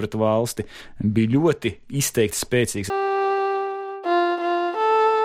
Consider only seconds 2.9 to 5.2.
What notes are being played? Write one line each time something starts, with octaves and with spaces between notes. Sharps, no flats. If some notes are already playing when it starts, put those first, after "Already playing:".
Already playing: G4
F4
F4
A4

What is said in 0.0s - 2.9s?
pret valsti, bija ļoti izteikti spēcīgs.